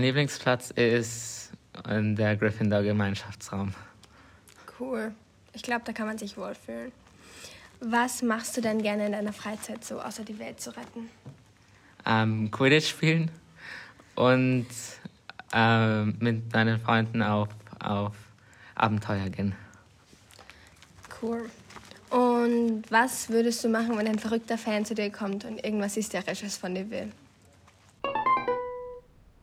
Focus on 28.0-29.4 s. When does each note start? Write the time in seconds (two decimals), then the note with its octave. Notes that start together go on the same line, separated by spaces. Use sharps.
28.04 C#5
28.15 A5
28.26 C6
28.37 G5
28.48 B4